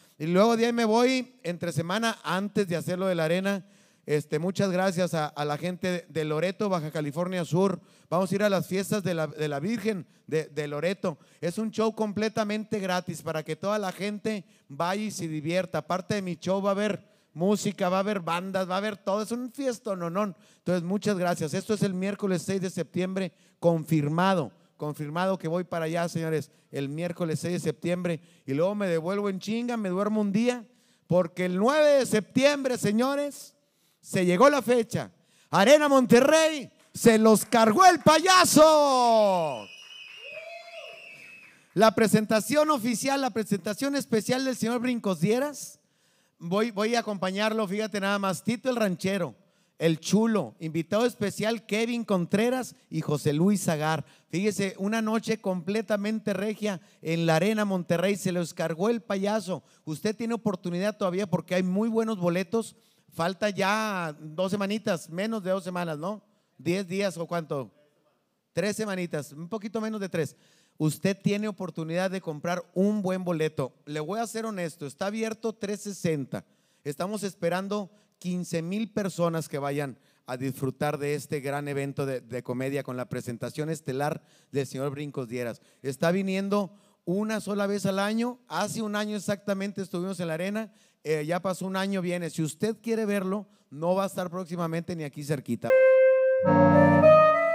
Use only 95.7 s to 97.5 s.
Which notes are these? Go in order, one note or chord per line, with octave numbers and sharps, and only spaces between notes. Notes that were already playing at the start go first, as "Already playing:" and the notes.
Already playing: C5
G2 D#3 F#3 A#3 C#5
D5
D#5
E5